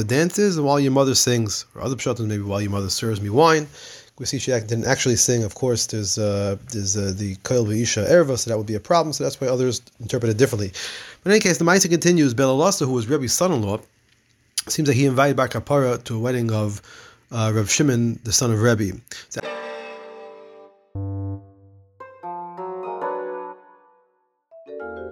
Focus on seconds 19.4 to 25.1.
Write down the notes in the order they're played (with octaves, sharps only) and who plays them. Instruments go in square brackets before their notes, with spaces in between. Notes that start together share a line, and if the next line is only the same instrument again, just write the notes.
[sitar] G2 A3 D5
[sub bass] G2
[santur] C5
F3
F#3
G#3 A#3 D#6
F#3 D4 B4 C#5
[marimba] E5
C#4 F#4 A4 A#4 D5
E2 A#3 E4 F5 G#5 F6
F#4 G4 C5